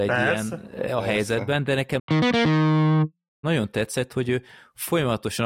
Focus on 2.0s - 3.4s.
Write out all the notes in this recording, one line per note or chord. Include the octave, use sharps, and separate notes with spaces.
D#3
B3
A#3
D#3